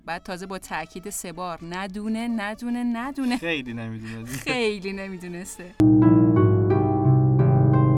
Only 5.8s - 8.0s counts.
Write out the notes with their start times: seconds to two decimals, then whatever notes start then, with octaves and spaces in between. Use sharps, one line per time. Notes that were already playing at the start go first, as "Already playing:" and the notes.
Already playing: C2 A#2 D#4
6.02 A#1 E4
6.36 G#2 F#4
6.70 C2 G4
7.04 C3
7.39 G#1 G4
7.73 C5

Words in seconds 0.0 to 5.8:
بعد تازه با تاکید سه بار ندونه ندونه ندونه. خیلی نمی‌دونه خیلی نمی‌دونسته.